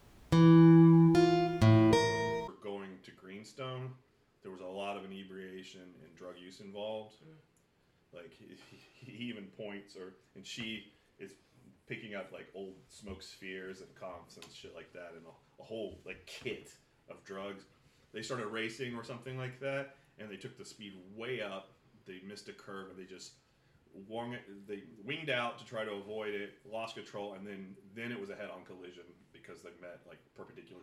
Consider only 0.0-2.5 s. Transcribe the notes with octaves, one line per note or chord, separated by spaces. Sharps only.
E3
F4
A2
A#4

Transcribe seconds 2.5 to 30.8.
are going to Greenstone, there was a lot of inebriation and drug use involved. Like he, he even points, or and she is picking up like old smoke spheres and comps and shit like that, and a, a whole like kit of drugs. They started racing or something like that, and they took the speed way up. They missed a curve, and they just wung it, they winged out to try to avoid it, lost control, and then then it was a head-on collision because they met like perpendicular